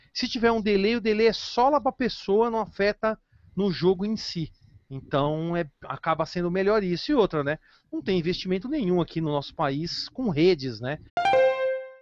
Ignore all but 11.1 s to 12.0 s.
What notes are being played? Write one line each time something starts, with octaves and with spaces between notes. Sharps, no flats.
F5
G5
C5